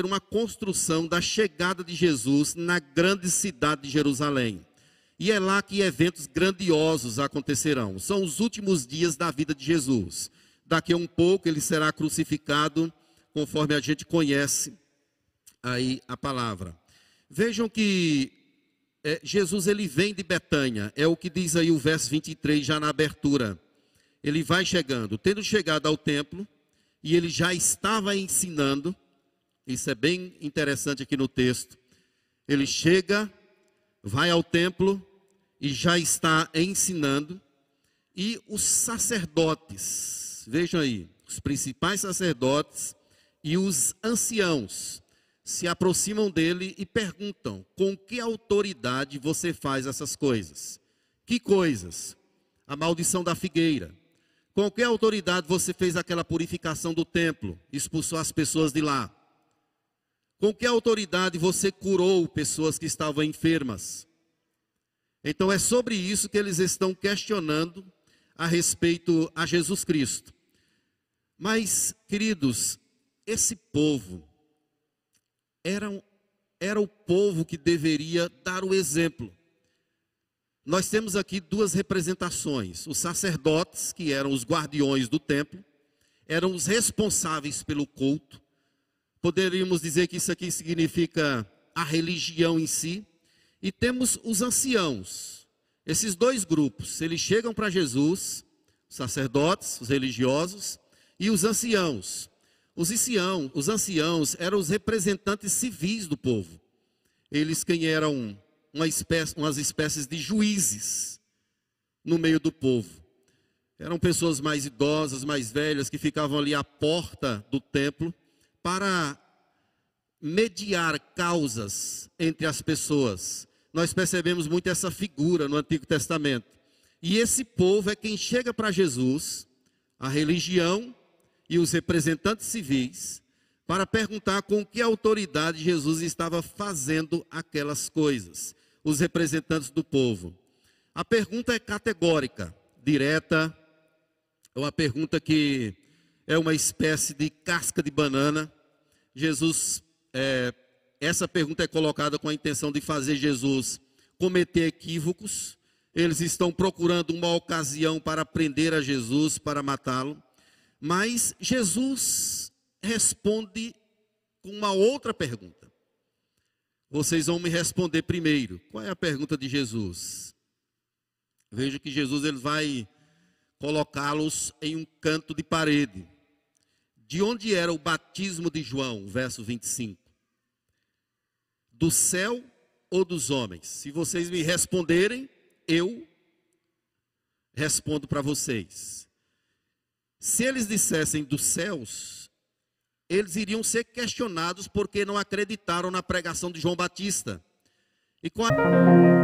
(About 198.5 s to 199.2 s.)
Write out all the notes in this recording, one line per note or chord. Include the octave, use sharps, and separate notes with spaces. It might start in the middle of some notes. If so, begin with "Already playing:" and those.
Already playing: C#3 D#5
A#4
F3
C4
F3 F4
D#5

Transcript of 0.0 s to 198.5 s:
uma construção da chegada de Jesus na grande cidade de Jerusalém. E é lá que eventos grandiosos acontecerão. São os últimos dias da vida de Jesus. Daqui a um pouco ele será crucificado, conforme a gente conhece aí a palavra. Vejam que é, Jesus ele vem de Betânia, é o que diz aí o verso 23 já na abertura. Ele vai chegando, tendo chegado ao templo, e ele já estava ensinando, isso é bem interessante aqui no texto. Ele chega, vai ao templo e já está ensinando, e os sacerdotes, vejam aí, os principais sacerdotes e os anciãos, se aproximam dele e perguntam: com que autoridade você faz essas coisas? Que coisas? A maldição da figueira. Com que autoridade você fez aquela purificação do templo, expulsou as pessoas de lá? Com que autoridade você curou pessoas que estavam enfermas? Então é sobre isso que eles estão questionando a respeito a Jesus Cristo. Mas, queridos, esse povo era, o povo que deveria dar o exemplo. Nós temos aqui duas representações: os sacerdotes, que eram os guardiões do templo, eram os responsáveis pelo culto. Poderíamos dizer que isso aqui significa a religião em si. E temos os anciãos. Esses dois grupos, eles chegam para Jesus, os sacerdotes, os religiosos, e os anciãos. Os anciãos, os anciãos eram os representantes civis do povo. Eles quem eram uma espécie, umas espécies de juízes no meio do povo. Eram pessoas mais idosas, mais velhas, que ficavam ali à porta do templo para mediar causas entre as pessoas. Nós percebemos muito essa figura no Antigo Testamento. E esse povo é quem chega para Jesus, a religião e os representantes civis, para perguntar com que autoridade Jesus estava fazendo aquelas coisas, os representantes do povo. A pergunta é categórica, direta, é uma pergunta que é uma espécie de casca de banana. Jesus, é, essa pergunta é colocada com a intenção de fazer Jesus cometer equívocos. Eles estão procurando uma ocasião para prender a Jesus, para matá-lo. Mas Jesus responde com uma outra pergunta. Vocês vão me responder primeiro. Qual é a pergunta de Jesus? Veja que Jesus ele vai colocá-los em um canto de parede. De onde era o batismo de João? Verso 25. Do céu ou dos homens? Se vocês me responderem, eu respondo para vocês. Se eles dissessem dos céus, eles iriam ser questionados porque não acreditaram na pregação de João Batista. E qual